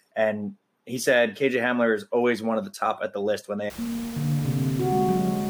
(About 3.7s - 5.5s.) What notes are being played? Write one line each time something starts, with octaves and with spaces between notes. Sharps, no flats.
A#3
D3
C3
F#4
G#3
F#3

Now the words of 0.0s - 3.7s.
and he said KJ Hamler is always one of the top at the list when they